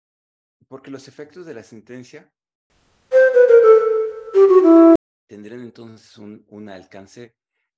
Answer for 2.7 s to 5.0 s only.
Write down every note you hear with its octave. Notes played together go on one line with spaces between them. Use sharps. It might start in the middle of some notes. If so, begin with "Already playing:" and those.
C5
B4
A#4
A4
G4
F#4
E4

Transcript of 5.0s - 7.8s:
tendrían entonces un, alcance